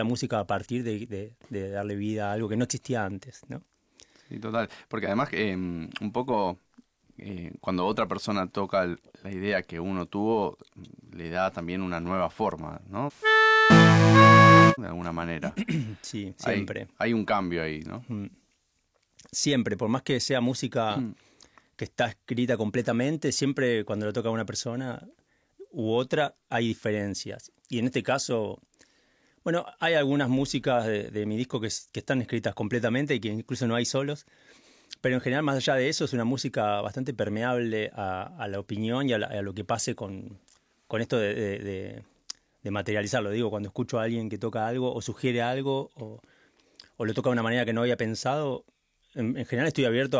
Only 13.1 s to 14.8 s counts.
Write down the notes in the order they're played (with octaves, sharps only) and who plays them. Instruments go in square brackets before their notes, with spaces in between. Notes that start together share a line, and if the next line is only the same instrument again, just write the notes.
[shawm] A4
[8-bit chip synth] A2 E3
[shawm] C#5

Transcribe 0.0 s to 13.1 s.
la música a partir de, de- de darle vida a algo que no existía antes, ¿no? Sí, total. Porque además, eh, un poco, eh, cuando otra persona toca la idea que uno tuvo, le da también una nueva forma, ¿no?